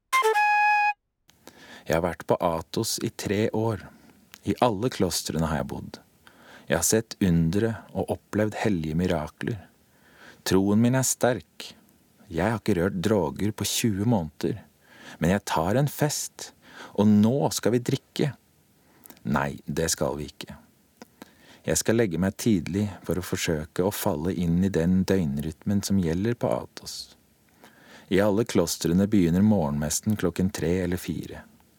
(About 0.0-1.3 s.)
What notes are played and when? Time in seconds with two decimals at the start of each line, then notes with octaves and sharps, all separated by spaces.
0.13 C6
0.24 A4
0.34 G#5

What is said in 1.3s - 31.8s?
Jeg har vært på Atos i tre år. I alle klostrene har jeg bodd. Jeg har sett undre og opplevd hellige mirakler. Troen min er sterk. Jeg har ikke rørt droger på 20 måneder. Men jeg tar en fest, og nå skal vi drikke. Nei, det skal vi ikke. Jeg skal legge meg tidlig for å forsøke å falle inn i den døgnrytmen som gjelder på Atos. I alle klostrene begynner morgenmesten klokken tre eller fire.